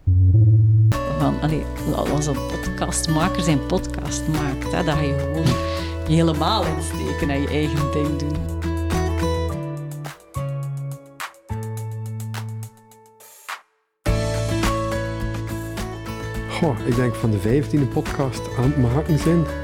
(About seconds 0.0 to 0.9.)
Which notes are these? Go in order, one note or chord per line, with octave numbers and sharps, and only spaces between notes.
F#2
A2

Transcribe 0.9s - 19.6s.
van, allee, als een podcastmaker zijn podcast maakt, hè, dat ga je gewoon je helemaal insteken en je eigen ding doen. Goh, ik denk van de vijftiende podcast aan het maken zijn,